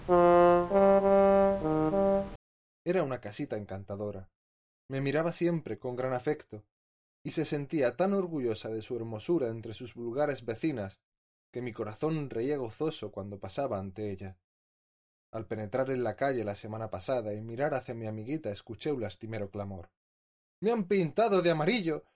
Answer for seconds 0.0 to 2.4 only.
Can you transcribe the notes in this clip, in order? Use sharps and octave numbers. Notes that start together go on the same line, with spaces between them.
F3
G3
G3
D#3
G3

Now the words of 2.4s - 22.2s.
Era una casita encantadora. Me miraba siempre con gran afecto, y se sentía tan orgullosa de su hermosura entre sus vulgares vecinas que mi corazón reía gozoso cuando pasaba ante ella. Al penetrar en la calle la semana pasada y mirar hacia mi amiguita escuché un lastimero clamor. Me han pintado de amarillo.